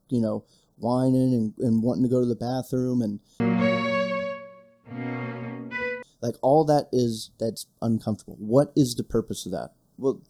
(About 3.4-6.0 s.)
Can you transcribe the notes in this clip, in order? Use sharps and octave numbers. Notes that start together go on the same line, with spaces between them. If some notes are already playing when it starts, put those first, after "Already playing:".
Already playing: A#2 F#3 A#3
C#5
B2 A#3 C#4
B4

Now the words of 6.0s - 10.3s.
like all that is that's uncomfortable. What is the purpose of that? Well